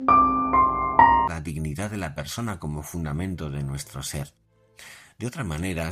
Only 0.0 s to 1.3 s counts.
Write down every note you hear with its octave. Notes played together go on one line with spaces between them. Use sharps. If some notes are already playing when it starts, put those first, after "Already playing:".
Already playing: C4
D6
C6
A#5